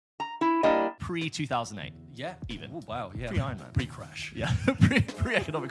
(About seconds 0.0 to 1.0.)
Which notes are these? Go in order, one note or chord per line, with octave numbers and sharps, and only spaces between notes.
A#5
E4
G3 A#3 D4 E4 D#5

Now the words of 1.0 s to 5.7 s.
pre two thousand eight. Yeah, Even. Oh, wow, yeah, Pre Iron Man. pre-crash. Yeah, pre pre economic